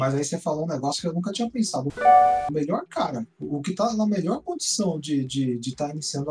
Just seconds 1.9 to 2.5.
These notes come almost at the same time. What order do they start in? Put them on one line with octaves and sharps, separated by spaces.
B4 D5 F#5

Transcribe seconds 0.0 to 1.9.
Mas aí você falou um negócio que eu nunca tinha pensado.